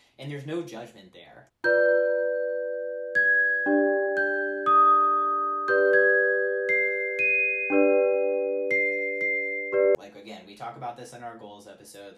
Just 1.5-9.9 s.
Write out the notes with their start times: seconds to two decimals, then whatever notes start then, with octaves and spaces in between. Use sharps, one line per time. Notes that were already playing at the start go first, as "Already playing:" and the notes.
1.64 F4 B4 D5 G6
3.15 G#6
3.66 D4 G4 D5
4.17 G6
4.66 D#6
5.68 G4 B4 D5 G6
5.93 G#6
6.69 C7
7.19 D#7
7.70 D4 G4 B4 D5
8.71 C7
9.21 C7
9.72 G4 B4 D5